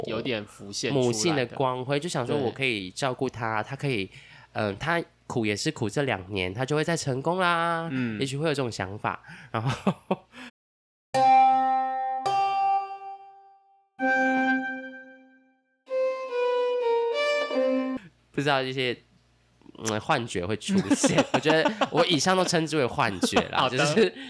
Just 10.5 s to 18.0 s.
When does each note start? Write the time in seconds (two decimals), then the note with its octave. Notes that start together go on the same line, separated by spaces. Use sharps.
11.14 C4
12.26 G4
14.01 C4 G5
15.88 C5
16.30 B4
16.82 A#4
17.13 D5
17.53 C4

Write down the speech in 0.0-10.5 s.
有点浮现出来母性的的光辉，就想说我可以照顾他，他可以，嗯、他苦也是苦这两年，他就会再成功啦，嗯。也许会有这种想法，然后